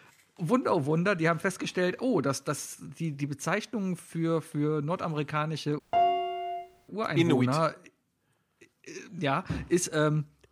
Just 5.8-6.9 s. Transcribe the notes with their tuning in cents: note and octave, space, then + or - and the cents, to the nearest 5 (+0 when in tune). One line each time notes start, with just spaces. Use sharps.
F#4 +0 F5 +0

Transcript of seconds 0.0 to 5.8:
Wunder, oh Wunder, die haben festgestellt, oh, dass, dass die, die Bezeichnung für, für nordamerikanische